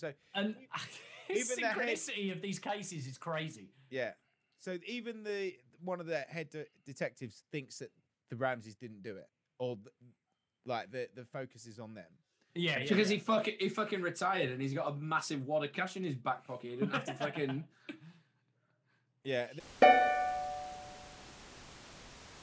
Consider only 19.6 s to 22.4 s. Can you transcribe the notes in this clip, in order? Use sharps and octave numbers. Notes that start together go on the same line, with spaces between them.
D5 F#5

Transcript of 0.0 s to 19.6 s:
So And the Even the head- synchronicity of these cases is crazy. Yeah. So even the one of the head de- detectives thinks that the Ramseys didn't do it, or th- like the the focus is on them. Yeah, It's because he fucking he fucking retired and he's got a massive wad of cash in his back pocket. He didn't have to fucking Yeah.